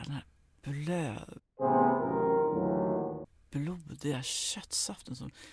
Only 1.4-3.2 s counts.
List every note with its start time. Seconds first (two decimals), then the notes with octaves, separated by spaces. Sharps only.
1.60 A1 C3 B3 G#4 C5
2.00 A1 F#2 C3 D#3 F4 A#4
2.52 D#2 A2 D3 E3 F#3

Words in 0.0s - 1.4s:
Den här blö,